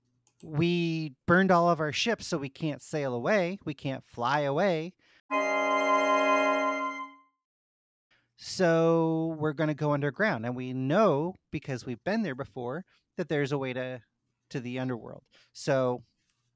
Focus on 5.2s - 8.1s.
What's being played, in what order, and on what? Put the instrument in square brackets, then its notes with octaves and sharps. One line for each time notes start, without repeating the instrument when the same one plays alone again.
[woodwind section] G2 C#4 D#5 G#5 C6